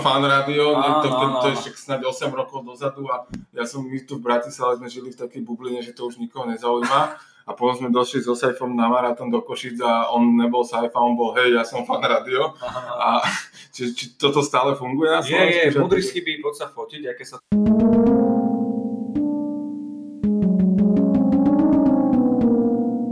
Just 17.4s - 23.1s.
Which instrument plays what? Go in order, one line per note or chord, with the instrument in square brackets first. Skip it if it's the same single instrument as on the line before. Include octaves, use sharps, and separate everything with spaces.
[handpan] G#3
A3
A#3
A#3
C4
D4
G#3
F#3
F#3
G#3
C#4
C4
C#4
D4
D#4
C#4
C4
B3
A#3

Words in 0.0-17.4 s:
fan rádio, to, to, to, je ešte snáď 8 rokov dozadu a ja som, my tu v Bratislave sme žili v takej bubline, že to už nikoho nezaujíma a potom sme došli so Saifom na maratón do Košic a on nebol Saifa, on bol hej, ja som fan rádio. A či, či, toto stále funguje na Slovensku? Je, je, múdry chyby, poď sa fotiť, aké sa